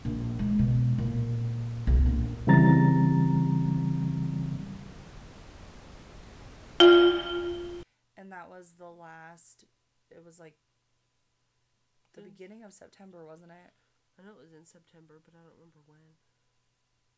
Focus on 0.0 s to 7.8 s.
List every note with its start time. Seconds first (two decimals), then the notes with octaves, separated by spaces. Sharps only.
0.05 A#1
0.39 G#3
0.59 B2
0.98 A#2
1.87 B1
2.06 A#1
2.47 C#3 E3 G3 C4 A#5 A6
6.80 F4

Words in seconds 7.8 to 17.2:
and that was the last. It was like the beginning of September, wasn't it? I know it was in September, but I don't remember when.